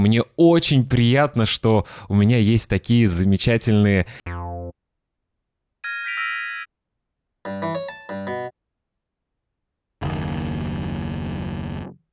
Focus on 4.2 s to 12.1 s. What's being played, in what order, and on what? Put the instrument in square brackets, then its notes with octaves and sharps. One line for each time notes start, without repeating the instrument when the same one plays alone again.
[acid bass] F2
[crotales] F6 G#6 A#6 D#7
G6 A#6 B6 D7 F7
E6 F6 A#6 B6 D7 D#7
[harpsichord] G2
E3
C#5
A5
G2
B2
[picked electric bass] F#1 D#2